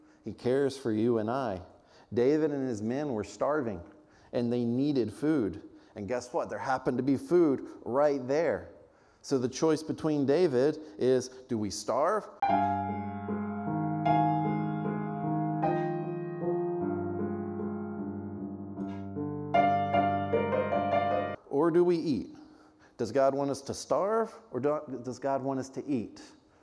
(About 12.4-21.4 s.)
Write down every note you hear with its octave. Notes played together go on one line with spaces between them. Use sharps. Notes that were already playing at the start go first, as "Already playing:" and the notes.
G5
G2 F5 G#5
G#3
G#3
D#3
D#3 F5 G#5
G#3
G#3
D#3
F3 D#5 G5
F3
F3
G2
G#3
G#3
G2
G2
G2
D3
G2 D5 F5
G2 D5 F5
G#3 A#4 D5
C5 D#5
G2 D5 F5
D5 F5
C5 D#5